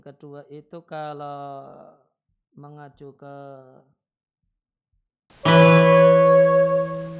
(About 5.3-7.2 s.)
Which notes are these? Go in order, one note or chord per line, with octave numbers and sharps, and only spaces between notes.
E3 B4 C#5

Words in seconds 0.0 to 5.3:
kedua itu kalau mengacu ke